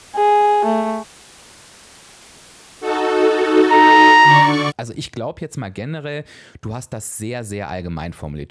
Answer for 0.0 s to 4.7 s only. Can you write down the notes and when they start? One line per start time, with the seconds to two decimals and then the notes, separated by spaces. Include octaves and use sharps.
0.15 G#4
0.65 A3
2.80 D#4 F#4 A4
3.71 A#5
4.24 D3 D5 C#6